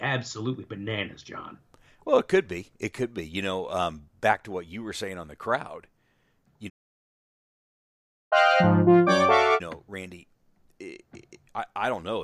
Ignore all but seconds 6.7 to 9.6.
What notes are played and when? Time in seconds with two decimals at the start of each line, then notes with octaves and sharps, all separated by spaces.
8.32 C5 D#5 F5 G5 F6 F#6
8.60 G#2 F3
8.87 F3 F4
9.07 F#2 C#5 D5 G5 D6
9.28 F#4 A4 E5 F5 C#6 D6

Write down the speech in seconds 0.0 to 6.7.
absolutely bananas, John. Well, it could be. It could be. You know, um, back to what you were saying on the crowd. You